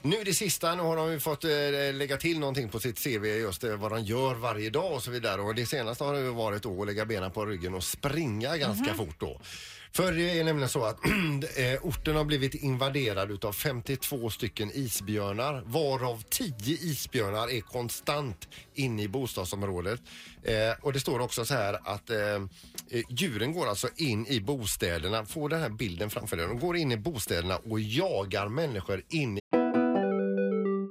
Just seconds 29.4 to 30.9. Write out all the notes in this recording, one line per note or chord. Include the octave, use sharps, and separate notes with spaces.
B3 E4 B4
B3 E4 B4
G3 D5
B4
A4
B4
B4
A4
G4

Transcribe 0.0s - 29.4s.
Nu det sista, nu har de ju fått eh, lägga till någonting på sitt CV just eh, vad de gör varje dag och så vidare. Och det senaste har det ju varit då att lägga benen på ryggen och springa ganska fort då. För det är nämligen så att eh, orten har blivit invaderad utav 52 stycken isbjörnar varav 10 isbjörnar är konstant inne i bostadsområdet. Eh, och det står också så här att eh, eh, djuren går alltså in i bostäderna, får den här bilden framför dig, de går in i bostäderna och jagar människor inne